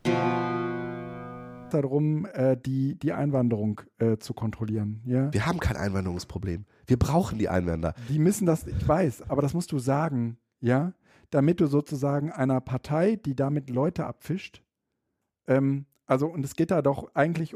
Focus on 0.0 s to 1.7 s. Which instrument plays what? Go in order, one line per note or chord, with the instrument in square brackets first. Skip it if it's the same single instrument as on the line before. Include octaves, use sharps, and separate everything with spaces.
[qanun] B2 F3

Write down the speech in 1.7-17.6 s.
darum, äh, die, die Einwanderung äh, zu kontrollieren. Ja, Wir haben kein Einwanderungsproblem. Wir brauchen die Einwanderer. die müssen das, ich weiß, aber das musst du sagen, ja, damit du sozusagen einer Partei, die damit Leute abfischt, ähm, also und es geht da doch eigentlich